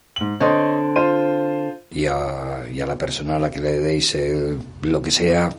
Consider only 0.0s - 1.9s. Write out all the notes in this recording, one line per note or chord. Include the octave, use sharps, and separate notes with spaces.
G#2 F#7
D3 C4 C#5 D#5 C6
F4 C5 D#7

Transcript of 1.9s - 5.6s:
y a, y a la persona a la que le deis eh, lo que sea,